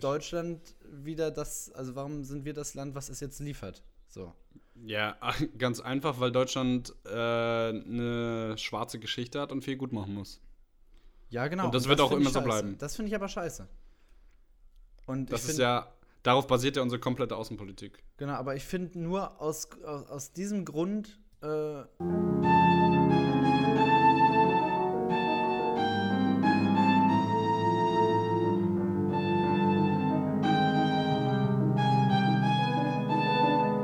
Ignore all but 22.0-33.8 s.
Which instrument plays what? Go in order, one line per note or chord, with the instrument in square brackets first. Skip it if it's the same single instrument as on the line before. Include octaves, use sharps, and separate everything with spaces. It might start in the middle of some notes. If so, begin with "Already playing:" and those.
Already playing: [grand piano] F2 F3
G#3
C#3
[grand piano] F2 [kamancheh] A5
[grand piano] F3
G#3
C#3
[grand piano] E3 [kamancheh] G#5
[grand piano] C4
[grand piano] E3 [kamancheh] G#5
[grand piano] A3
[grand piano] E3 [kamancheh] A5
[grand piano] C4
E3
A3
F#3
D#4
F#4
A#3
[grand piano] F#3 [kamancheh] A5
[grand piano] D#4
F#4
A#3
[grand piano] G#2 [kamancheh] G5
[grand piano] G3
C4
E3
[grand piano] G#2 [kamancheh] G#5
[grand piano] G3
[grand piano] C4 [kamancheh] A5
[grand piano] E3
[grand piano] A2 [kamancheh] A#5
[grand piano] A3
A2
F3
A2
A3
A2
F3
G2
F3
G2
D3
[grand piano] G2 [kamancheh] A5
[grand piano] F3
G2
D3
D#3
C4
D#4
G#3
[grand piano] D#3 [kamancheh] G5
[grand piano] C4
D#4
G#3
C3
G3
C3
D#3
[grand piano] C3 [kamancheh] G#5
[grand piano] G3
[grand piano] C3 [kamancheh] G5
[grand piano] D#3
[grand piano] D#3 [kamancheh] G#5
[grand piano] B3
D4
G#3
[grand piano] D#3 [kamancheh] A5
[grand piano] B3
D4
G#3